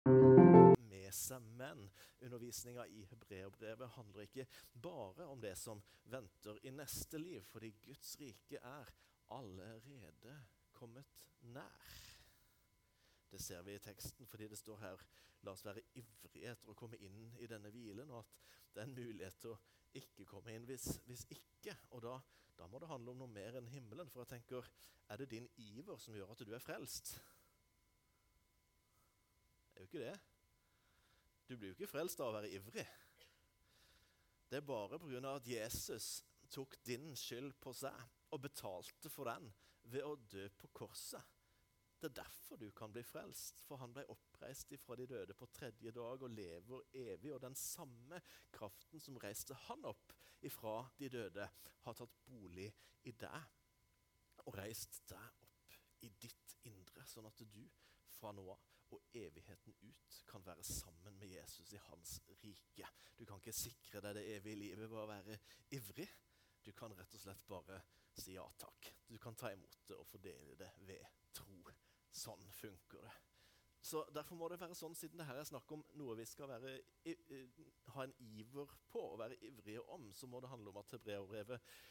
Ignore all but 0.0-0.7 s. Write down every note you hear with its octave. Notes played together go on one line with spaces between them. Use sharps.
C3
C3
F3
C3 A4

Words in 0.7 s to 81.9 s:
med seg. Men undervisninga i hebreerbrevet handler ikke bare om det som venter i neste liv, fordi Guds rike er allerede kommet nær. Det ser vi i teksten fordi det står her la oss være ivrige etter å komme inn i denne hvilen, og at det er en mulighet til å ikke komme inn hvis, hvis ikke. Og da, da, må det handle om noe mer enn himmelen. For jeg tenker, er det din iver som gjør at du er frelst? Det er jo ikke det. Du blir jo ikke frelst av å være ivrig. Det er bare pga. at Jesus tok din skyld på seg og betalte for den ved å dø på korset. Det er derfor du kan bli frelst, for han ble oppreist ifra de døde på tredje dag og lever evig. Og den samme kraften som reiste han opp ifra de døde, har tatt bolig i deg og reist deg opp i ditt indre, sånn at du fra nå av og evigheten ut kan være sammen med Jesus i hans rike. Du kan ikke sikre deg det evige livet ved å være ivrig. Du kan rett og slett bare si ja takk. Du kan ta imot det og fordele det ved tro. Sånn funker det. Så Derfor må det være sånn, siden det her er snakk om noe vi skal være, ha en iver på og være ivrige om, så må det handle om at hebreerbrevet